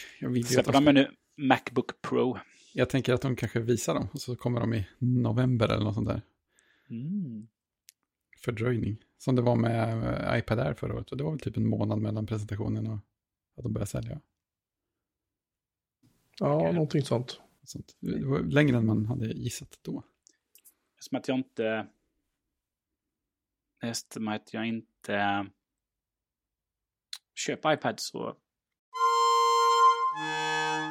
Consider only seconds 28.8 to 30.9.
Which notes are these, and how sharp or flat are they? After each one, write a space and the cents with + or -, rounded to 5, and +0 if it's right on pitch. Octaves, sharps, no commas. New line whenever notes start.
A#4 +0 C6 +0
D#3 +0 A5 -45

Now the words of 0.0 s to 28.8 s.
släpper de, en ny Macbook Pro. jag tänker att de kanske visar dem och så kommer de i november eller något sånt där. Mm. Fördröjning. Som det var med eh, iPad Air förra året. Och det var väl typ en månad mellan presentationen och att de började sälja. Ja, någonting sånt. Sånt. Det var längre än man hade gissat då. Som att jag inte... Eftersom att jag inte köper iPad så